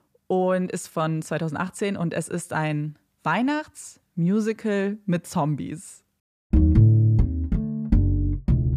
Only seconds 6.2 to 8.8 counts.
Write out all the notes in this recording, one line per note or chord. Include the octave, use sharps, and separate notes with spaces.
D#2 F#3
A2 D3
D#2 C4
D3 A3
F#1 D4
E1 C#2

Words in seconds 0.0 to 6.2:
und ist von 2018 und es ist ein Weihnachtsmusical mit Zombies.